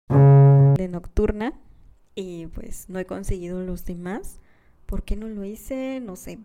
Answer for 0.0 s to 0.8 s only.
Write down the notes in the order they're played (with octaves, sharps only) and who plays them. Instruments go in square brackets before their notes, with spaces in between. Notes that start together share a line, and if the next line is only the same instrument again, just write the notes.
[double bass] C#3